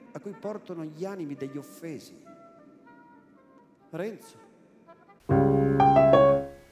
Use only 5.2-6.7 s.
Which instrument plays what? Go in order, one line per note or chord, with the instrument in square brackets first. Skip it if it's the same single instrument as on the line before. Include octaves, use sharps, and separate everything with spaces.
[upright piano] C#2 C#3 G3
G5
E5
C#5